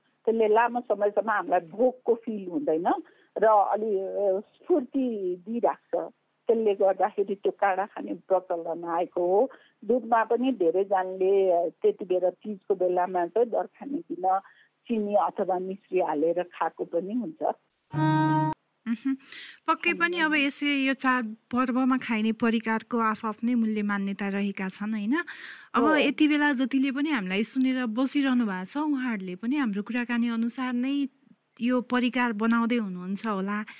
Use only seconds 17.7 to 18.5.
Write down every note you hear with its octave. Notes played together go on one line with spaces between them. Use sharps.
D3 F3 D#4